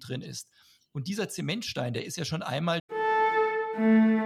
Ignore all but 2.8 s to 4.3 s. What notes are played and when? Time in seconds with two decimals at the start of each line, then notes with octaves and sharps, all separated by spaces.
2.93 A4
3.76 A3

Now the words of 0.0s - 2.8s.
drin ist. Und dieser Zementstein, der ist ja schon einmal